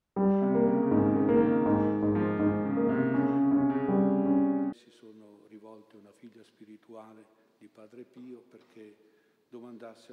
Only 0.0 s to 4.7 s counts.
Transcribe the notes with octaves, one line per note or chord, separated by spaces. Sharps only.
G3
C3
A#3
C#3
C#3
G#2 D#3
C#3
D#3
A#3
D#3
C#3
G#2 D#3
G#2
F3
G#2 D#3
C#3
A#3
C3
C#3 C#4
C#3
C3 C#4
C#3
G3
C#4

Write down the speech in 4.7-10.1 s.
si sono rivolte a una figlia spirituale di Padre Pio perché domandasse